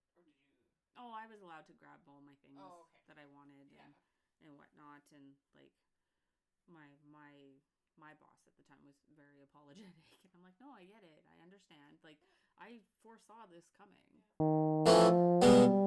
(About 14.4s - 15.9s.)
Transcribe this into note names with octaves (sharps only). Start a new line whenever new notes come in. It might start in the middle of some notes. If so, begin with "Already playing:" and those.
Already playing: D#3
A2 E3 F3 A3 C#4
B2 G3 G#3 B3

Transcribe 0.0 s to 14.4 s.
Or did you? Oh, I was allowed to grab all my things Oh, okay. that I wanted Yeah. and, and whatnot, and like my my my boss at the time was very apologetic, and I'm like, no, I get it, I understand. Like, I foresaw this coming, Yeah.